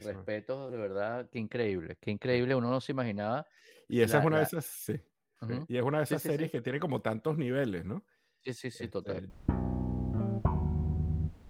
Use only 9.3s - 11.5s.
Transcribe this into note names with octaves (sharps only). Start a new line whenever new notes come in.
B1 F2
A2 G3
G1 D#2 F#3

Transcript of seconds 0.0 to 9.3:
respetos, de verdad, qué increíble, qué increíble, uno no se imaginaba. Y esa La- es una de la- esas, sí. sí. Ujú. Y es una de esas series que tiene como tantos niveles, ¿no? Sí, sí, sí, Este, total.